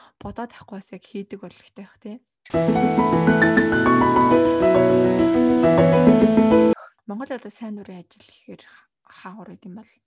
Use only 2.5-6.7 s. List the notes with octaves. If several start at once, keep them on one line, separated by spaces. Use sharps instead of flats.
E3 E5
A3
F#5
A3
A3 B5
E3
A3 F#6
E4 A6
A3 A6
B2 F#6
B2 C#6
B2 B5
B2 B5
E4 B4
E4
F#3 E5
B2 C#5
B2
F#3
E4
B3
B3
E3 E5
E3 C#5
B3 B4
A3
A3
A3
E4 B4